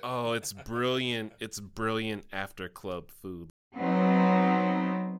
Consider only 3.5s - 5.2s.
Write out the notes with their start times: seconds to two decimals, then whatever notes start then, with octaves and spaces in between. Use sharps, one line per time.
3.75 F#3 B3 C4 D#4